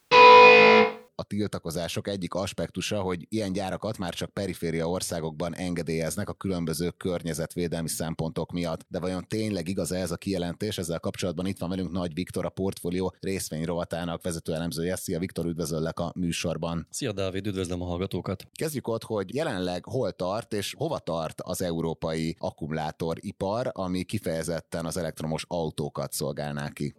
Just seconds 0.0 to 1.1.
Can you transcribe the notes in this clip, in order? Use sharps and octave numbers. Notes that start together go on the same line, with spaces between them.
A3 B4